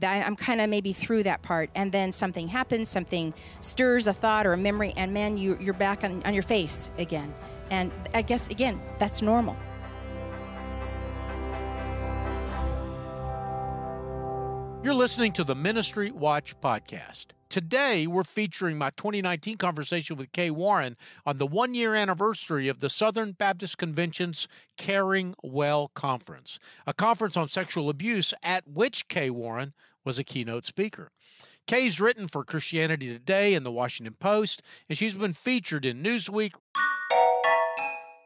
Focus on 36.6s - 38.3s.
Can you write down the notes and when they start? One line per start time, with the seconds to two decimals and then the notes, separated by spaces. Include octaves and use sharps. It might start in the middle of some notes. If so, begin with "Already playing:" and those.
36.75 C#6 D6 F#6 A#6
37.10 B4 C#5 E5 F#5 G5 A#5
37.44 E5 G#5 A#5 C#6 A6 B6
37.77 G#5 D#7 E7